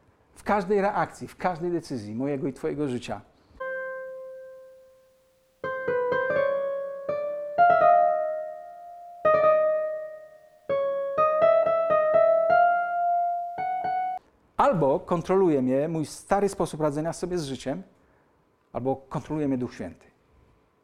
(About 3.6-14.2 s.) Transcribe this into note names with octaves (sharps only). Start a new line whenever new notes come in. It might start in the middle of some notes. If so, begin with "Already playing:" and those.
Already playing: C5
C5
B4
C5
D5
C#5
D5
F5
E5
D#5
D#5
D5
D#5
C#5
D#5
E5
E5
D#5
E5
F5
F#5
F#5